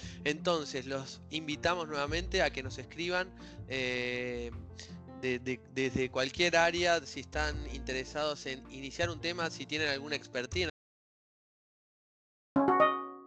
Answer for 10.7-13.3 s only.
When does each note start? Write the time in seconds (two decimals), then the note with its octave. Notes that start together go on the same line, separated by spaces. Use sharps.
12.56 C#4
12.68 F#4
12.80 D#5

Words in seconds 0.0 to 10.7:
Entonces, los invitamos nuevamente a que nos escriban. Eh, desde cualquier área, si están interesados en iniciar un tema, si tienen alguna expertise en